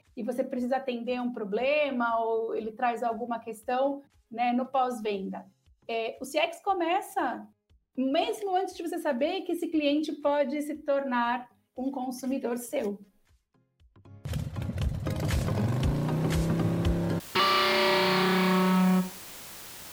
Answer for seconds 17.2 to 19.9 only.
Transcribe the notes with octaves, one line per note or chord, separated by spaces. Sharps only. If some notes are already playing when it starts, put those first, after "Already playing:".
F#3 D5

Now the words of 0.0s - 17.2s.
e você precisa atender um problema ou ele traz alguma questão né, no pós-venda. É, o CX começa mesmo antes de você saber que esse cliente pode se tornar um consumidor seu.